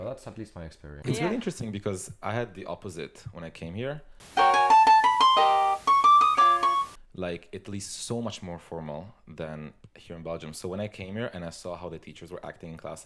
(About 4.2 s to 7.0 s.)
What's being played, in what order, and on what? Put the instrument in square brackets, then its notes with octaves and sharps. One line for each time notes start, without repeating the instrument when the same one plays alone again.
[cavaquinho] F#4 A#4 C#5 G5
G#5
A5
A5
B5
C6
G4 A#4 D#5
C#6
D6
D#6
F4 G#4 C#5 D6
C#6